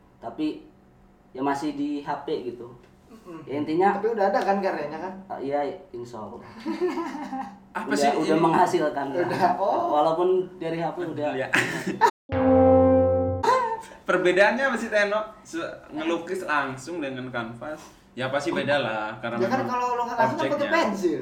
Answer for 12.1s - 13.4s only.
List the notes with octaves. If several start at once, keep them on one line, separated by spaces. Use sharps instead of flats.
F#2 C4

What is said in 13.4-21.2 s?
Perbedaannya apa sih Teno? Ngelukis langsung dengan kanvas. Ya pasti beda lah karena Ya kan kalau lo nggak langsung kan pakai pensil.